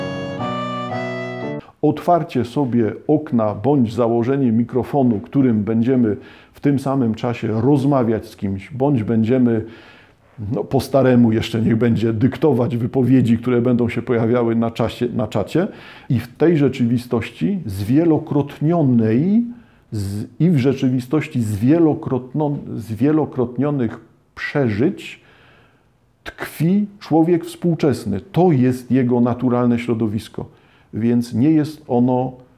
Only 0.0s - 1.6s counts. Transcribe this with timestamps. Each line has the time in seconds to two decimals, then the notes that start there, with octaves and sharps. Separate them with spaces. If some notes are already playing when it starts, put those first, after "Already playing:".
Already playing: G#1 F#2 C#3 C#5
0.38 B2 F#3 B3 F#4 D5
0.90 B2 F#3 B3 F#4 E5
1.42 D3 A3 D4